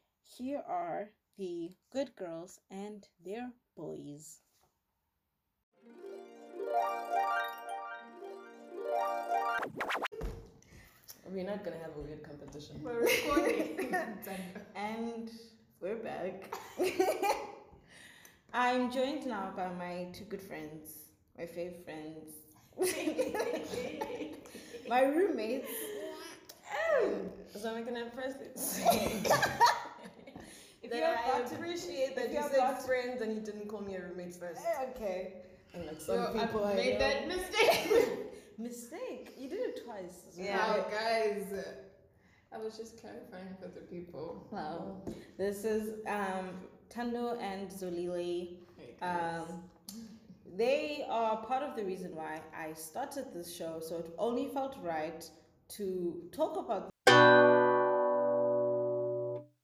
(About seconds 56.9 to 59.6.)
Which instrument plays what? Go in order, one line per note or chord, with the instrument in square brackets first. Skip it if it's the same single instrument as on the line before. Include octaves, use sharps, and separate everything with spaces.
[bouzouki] B2 D4 B4 G5